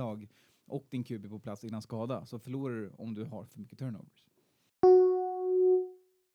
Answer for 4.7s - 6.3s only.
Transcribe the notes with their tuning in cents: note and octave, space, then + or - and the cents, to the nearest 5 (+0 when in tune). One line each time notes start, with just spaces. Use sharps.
F#4 -10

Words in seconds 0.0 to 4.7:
lag och din QB på plats innan skada, så förlorar du om du har för mycket turnovers.